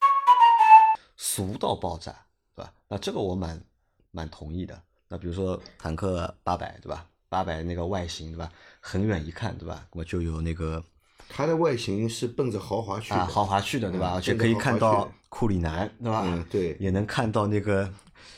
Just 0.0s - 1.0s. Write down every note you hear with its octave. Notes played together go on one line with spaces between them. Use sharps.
C#6
B5
A#5
A5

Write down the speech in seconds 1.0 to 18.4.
俗到爆炸，对吧？那这个我蛮蛮同意的。那比如说坦克八百，对吧？八百那个外形，对吧？很远一看，对吧？我就有那个它的外形是奔着豪华去的，啊，豪华去的，对吧？嗯而且可以看到库里南，对吧？嗯对也能看到那个